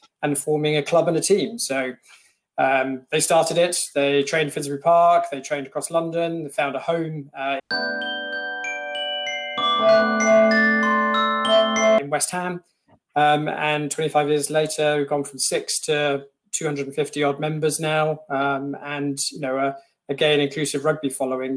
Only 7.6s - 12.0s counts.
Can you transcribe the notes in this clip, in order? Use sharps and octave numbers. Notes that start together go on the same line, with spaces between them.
B3 D4 G6
G7
G6
D7
F#7
C7
B3 D4 D6
A3 C4
F#6
B3 D4
A3 C4 C7
A6
C6
E6
A3 C4 G7
A3 C4 C7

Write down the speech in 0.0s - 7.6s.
and forming a club and a team. So um, they started it. They trained Finsbury Park. They trained across London. They found a home uh,